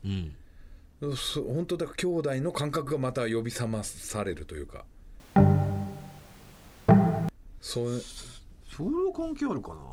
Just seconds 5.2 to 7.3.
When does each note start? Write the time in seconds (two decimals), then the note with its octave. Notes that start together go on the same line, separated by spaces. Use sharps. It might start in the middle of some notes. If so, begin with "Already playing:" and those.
5.36 G2 D3 G3
6.88 A2 E3 G3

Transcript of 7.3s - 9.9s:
そう。それは関係あるかな。